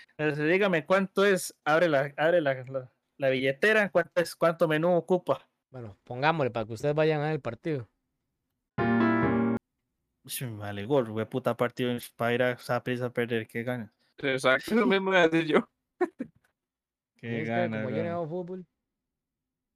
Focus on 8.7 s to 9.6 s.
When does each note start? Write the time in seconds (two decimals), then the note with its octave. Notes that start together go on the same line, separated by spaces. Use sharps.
8.78 A#2 G3 A#3 F4
9.00 E4
9.22 A#2 G3 A#3 C#4